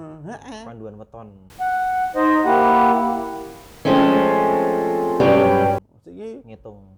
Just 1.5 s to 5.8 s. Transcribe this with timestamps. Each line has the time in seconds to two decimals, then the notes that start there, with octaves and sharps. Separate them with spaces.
1.60 F#5
2.16 D#4 C5 D#5
2.45 A#3 E4 G4 F#5
3.85 F3 G#3 A3 C4 C#4
5.20 G2 F#3 C#4 G4 B4 G5